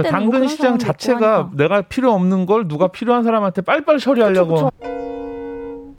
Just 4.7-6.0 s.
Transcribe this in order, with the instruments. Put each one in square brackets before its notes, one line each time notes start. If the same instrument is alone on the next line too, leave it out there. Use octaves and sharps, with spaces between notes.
[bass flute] C#4 [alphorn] A#4 [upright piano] B4 F5